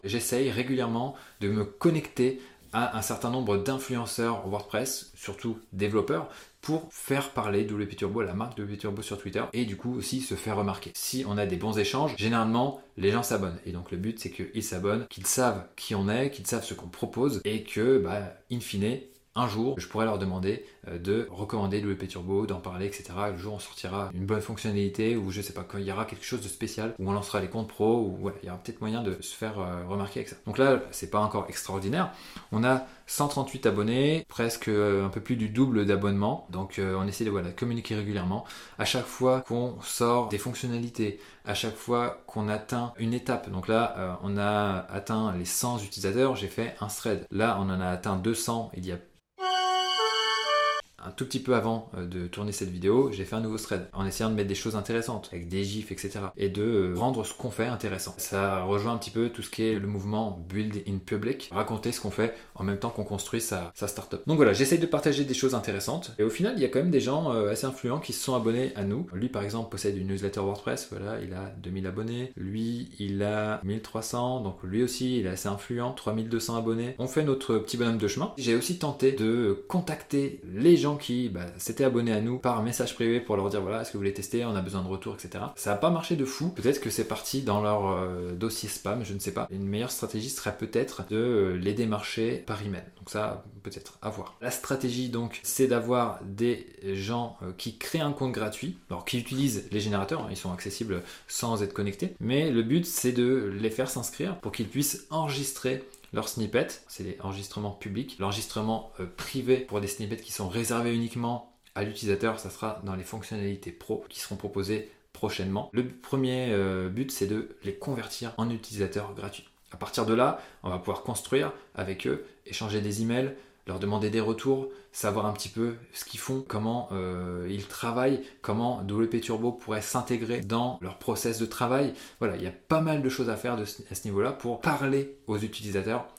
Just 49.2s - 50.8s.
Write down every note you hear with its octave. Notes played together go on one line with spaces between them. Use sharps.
F#4 C#6 F#6 G6
A4
D5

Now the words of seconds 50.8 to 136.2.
un tout petit peu avant euh, de tourner cette vidéo, j'ai fait un nouveau thread en essayant de mettre des choses intéressantes avec des gifs, etc. et de euh, rendre ce qu'on fait intéressant. Ça rejoint un petit peu tout ce qui est le mouvement Build in Public, raconter ce qu'on fait en même temps qu'on construit sa, sa startup. Donc voilà, j'essaye de partager des choses intéressantes et au final, il y a quand même des gens euh, assez influents qui se sont abonnés à nous. Lui, par exemple, possède une newsletter WordPress, voilà, il a 2000 abonnés. Lui, il a 1300, donc lui aussi, il est assez influent, 3200 abonnés. On fait notre petit bonhomme de chemin. J'ai aussi tenté de contacter les gens qui bah, s'étaient abonnés à nous par message privé pour leur dire voilà, est-ce que vous voulez tester, on a besoin de retour, etc. Ça n'a pas marché de fou. Peut-être que c'est parti dans leur euh, dossier spam, je ne sais pas. Une meilleure stratégie serait peut-être de euh, les démarcher par email. Donc ça, peut-être à voir. La stratégie donc, c'est d'avoir des gens euh, qui créent un compte gratuit, alors qui utilisent les générateurs, hein, ils sont accessibles sans être connectés. Mais le but, c'est de les faire s'inscrire pour qu'ils puissent enregistrer leurs snippets, c'est des enregistrements publics. L'enregistrement euh, privé pour des snippets qui sont réservés uniquement à l'utilisateur, ça sera dans les fonctionnalités pro qui seront proposées prochainement. Le premier euh, but, c'est de les convertir en utilisateurs gratuits. À partir de là, on va pouvoir construire avec eux, échanger des emails, leur demander des retours, savoir un petit peu ce qu'ils font, comment euh, ils travaillent, comment WP Turbo pourrait s'intégrer dans leur process de travail. Voilà, il y a pas mal de choses à faire à ce niveau-là pour parler aux utilisateurs.